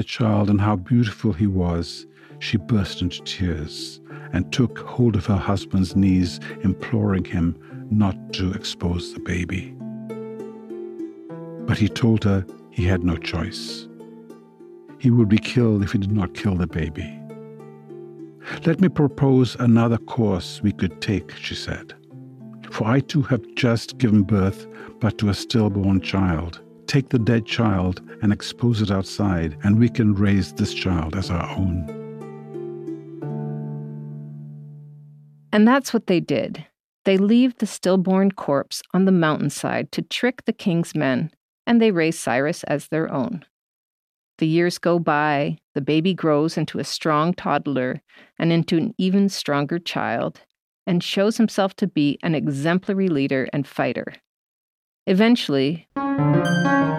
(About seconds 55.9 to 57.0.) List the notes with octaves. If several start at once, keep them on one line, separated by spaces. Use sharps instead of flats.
C#4
D3
F3
G6
C#4
D#3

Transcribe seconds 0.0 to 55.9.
child and how beautiful he was, she burst into tears and took hold of her husband's knees, imploring him not to expose the baby. But he told her he had no choice. He would be killed if he did not kill the baby. Let me propose another course we could take, she said. For I too have just given birth but to a stillborn child. Take the dead child and expose it outside, and we can raise this child as our own. And that's what they did. They leave the stillborn corpse on the mountainside to trick the king's men, and they raise Cyrus as their own. The years go by, the baby grows into a strong toddler and into an even stronger child, and shows himself to be an exemplary leader and fighter. Eventually,